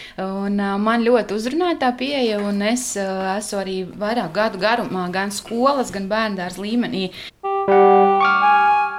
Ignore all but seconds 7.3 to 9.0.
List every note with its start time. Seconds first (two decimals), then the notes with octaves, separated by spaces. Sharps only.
7.44 G4
7.68 G3 G4 F#5
8.21 C#6 D6 F6
8.42 G#5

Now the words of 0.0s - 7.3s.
Un man ļoti uzrunāja tā pieeja, un es esmu arī vairāk gadu garumā, gan skolas, gan bērndārs līmenī,